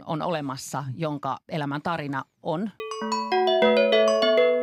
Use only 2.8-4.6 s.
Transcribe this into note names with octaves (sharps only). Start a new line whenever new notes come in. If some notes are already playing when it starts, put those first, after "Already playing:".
Already playing: A4
C#6
A3
B5
F#4 F#5
E5
A3 B4
C#5
A4 E5
C#6
B3 E5
B4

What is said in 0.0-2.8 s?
on olemassa, jonka elämän tarina on